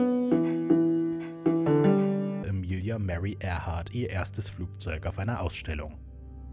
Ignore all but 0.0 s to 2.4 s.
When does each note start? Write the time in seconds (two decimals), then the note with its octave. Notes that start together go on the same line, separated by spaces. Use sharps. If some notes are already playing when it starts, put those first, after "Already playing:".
Already playing: B3
0.32 E3
0.70 E3
1.46 E3
1.66 D3
1.84 G3